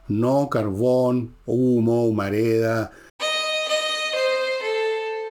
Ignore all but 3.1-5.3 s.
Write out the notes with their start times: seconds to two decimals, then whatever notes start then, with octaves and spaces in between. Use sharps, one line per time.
3.20 D#5
3.68 D#5
4.15 C5
4.62 A4